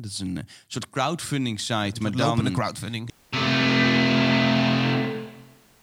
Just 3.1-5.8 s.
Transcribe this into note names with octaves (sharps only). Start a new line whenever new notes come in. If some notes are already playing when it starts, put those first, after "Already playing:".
C3 A3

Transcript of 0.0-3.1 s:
Dat is een eh, soort crowdfunding site. Maar dan, crowdfunding.